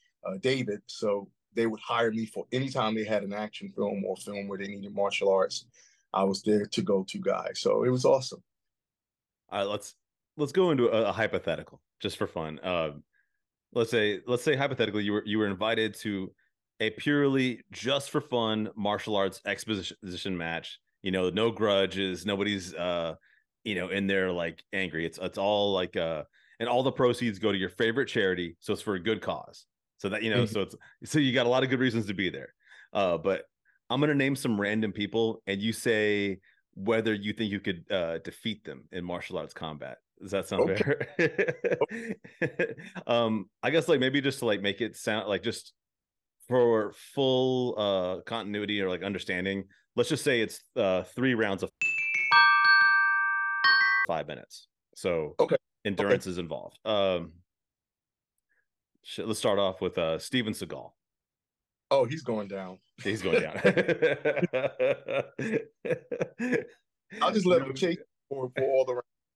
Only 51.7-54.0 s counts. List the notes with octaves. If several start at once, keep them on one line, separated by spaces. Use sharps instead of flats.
E7
D7
C#7
A#5 D6 G6
G6
G6
C#6 G6 A#6
B6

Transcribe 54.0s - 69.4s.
five minutes. So okay, endurance okay. is involved. Um, let's start off with uh Steven Seagal. Oh, he's going down. He's going down. I'll just let him chase for, for all